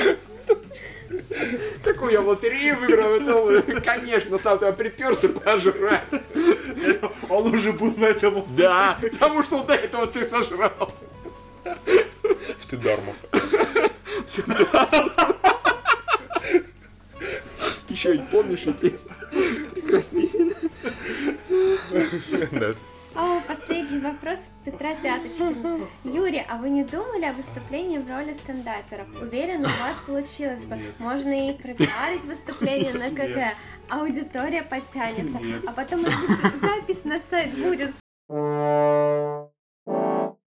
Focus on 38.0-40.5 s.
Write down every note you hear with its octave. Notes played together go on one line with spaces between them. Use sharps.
D3
E3 F#3 G3 A3 B3 C#4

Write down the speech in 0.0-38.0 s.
Такую я в лотерею выиграл, это, конечно, сам туда приперся пожрать. Он уже был на этом острове. Да, потому что он до этого всех сожрал. Всю дарму. Еще помнишь эти прекрасные имена? Да. О, последний вопрос от Петра Пяточкина. Юрий, а вы не думали о выступлении в роли стендаперов? Уверен, у вас получилось бы. Можно и пропиарить выступление на КГ. Аудитория подтянется. А потом запись на сайт будет.